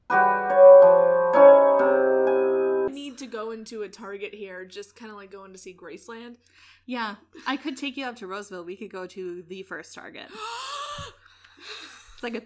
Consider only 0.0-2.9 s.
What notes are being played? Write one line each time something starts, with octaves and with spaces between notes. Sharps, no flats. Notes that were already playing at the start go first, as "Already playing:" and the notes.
G3 F#4 G4 B4
C#5
F3
C#4 D#4 E4 C#5
C3
G#5